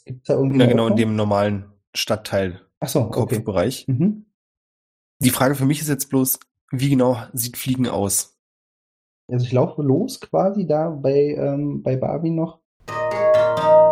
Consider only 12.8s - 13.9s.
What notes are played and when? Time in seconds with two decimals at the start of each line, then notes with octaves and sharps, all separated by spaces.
12.88 A#2 D#5
13.11 G#3 C#5
13.34 A#2 F4
13.57 F3 D#4